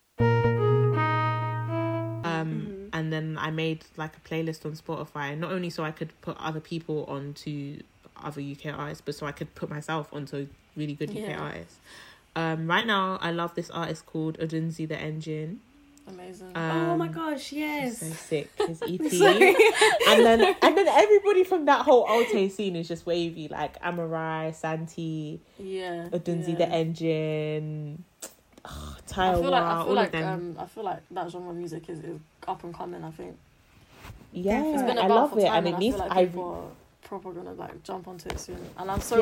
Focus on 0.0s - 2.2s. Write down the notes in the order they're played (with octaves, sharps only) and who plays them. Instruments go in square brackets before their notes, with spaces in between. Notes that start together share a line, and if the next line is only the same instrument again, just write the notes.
[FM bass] A#2 [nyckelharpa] A#4
[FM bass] A#2
[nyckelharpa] G#4
[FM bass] B2
[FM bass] A#2 [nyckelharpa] D#4
[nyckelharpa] E4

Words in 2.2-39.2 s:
Um, Mhm. and then I made like a playlist on Spotify, not only so I could put other people onto other UK artists, but so I could put myself onto really good UK Yeah. artists. Um, right now, I love this artist called Odunsi the Engine. Amazing. oh my Um, gosh, yes. so sick. His EP. And then and then everybody from that whole Alte scene is just wavy, like Amaarae, Santi, yeah. Odunsi yeah. the Engine, ugh, I Tay Iwar, feel like I all feel of like them. um I feel like that genre of music is, is up and coming. I think yeah, it's been I about love for it, time, and it I needs. feel like I people are proper gonna like jump onto it soon, and I'm so